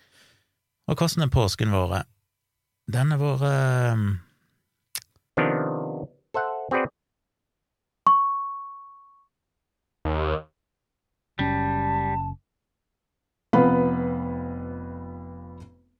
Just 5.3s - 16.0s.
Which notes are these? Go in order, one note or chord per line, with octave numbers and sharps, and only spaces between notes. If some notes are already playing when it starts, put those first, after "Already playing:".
C3 D#3 F3 B3 D4
A4 C5 E5 F#5
C4 F#4 G#4 B4 C5 D5
C#6
D#2
F#1 F#2 G3 C#4 A5
F1 F2 B3 B4 F5 B5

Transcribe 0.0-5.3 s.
Og hvordan er påsken vår? Den har vært